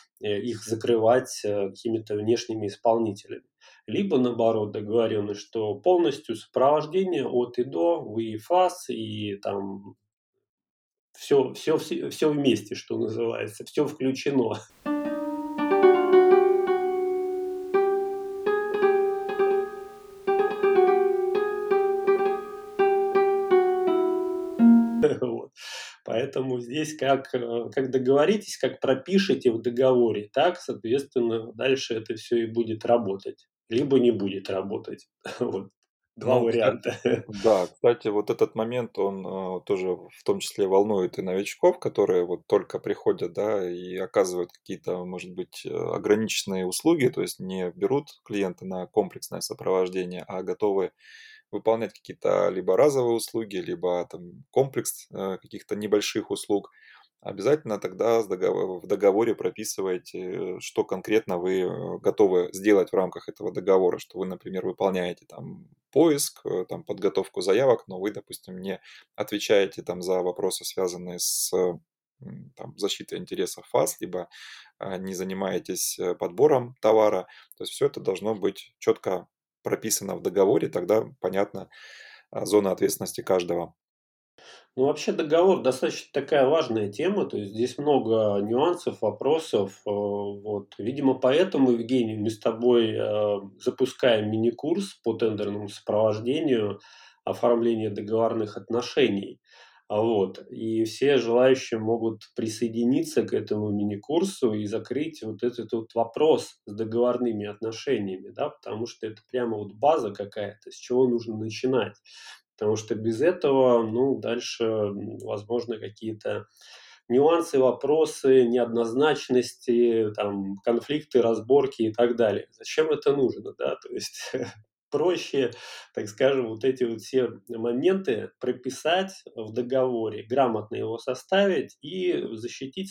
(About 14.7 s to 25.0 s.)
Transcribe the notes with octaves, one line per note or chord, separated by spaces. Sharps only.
D4
D#4
D4
G4
F#4
F4
F#4
G4
F#4
G4
G#4
G#4
G4
G#4
G4
G#4
G4
G#4
G#4
G4
F#4
G4
G#4
G4
G4
G4
G#4
G4
G4
F#4
E4
A#3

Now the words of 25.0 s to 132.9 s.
вот. Поэтому здесь как, э, как договоритесь, как пропишите в договоре, так, соответственно, дальше это все и будет работать. Либо не будет работать. вот. Два ну, варианта. Кстати, да, кстати, вот этот момент, он э, тоже в том числе волнует и новичков, которые вот только приходят, да, и оказывают какие-то, может быть, э, ограниченные услуги, то есть не берут клиента на комплексное сопровождение, а готовы выполнять какие-то либо разовые услуги, либо там комплекс э, каких-то небольших услуг, обязательно тогда в договоре прописывайте, что конкретно вы э, готовы сделать в рамках этого договора, что вы, например, выполняете там поиск, э, там подготовку заявок, но вы, допустим, не отвечаете там за вопросы, связанные с там, защитой интересов ФАС, либо не занимаетесь подбором товара. То есть все это должно быть четко прописано в договоре, тогда понятна зона ответственности каждого. Ну, вообще договор достаточно такая важная тема, то есть здесь много нюансов, вопросов. Э, вот. Видимо, поэтому, Евгений, мы с тобой э, запускаем мини-курс по тендерному сопровождению оформления договорных отношений. Вот. И все желающие могут присоединиться к этому мини-курсу и закрыть вот этот вот вопрос с договорными отношениями, да, потому что это прямо вот база какая-то, с чего нужно начинать. Потому что без этого, ну, дальше, возможно, какие-то нюансы, вопросы, неоднозначности, там, конфликты, разборки и так далее. Зачем это нужно, да? То есть проще, так скажем, вот эти вот все моменты прописать в договоре, грамотно его составить и защитить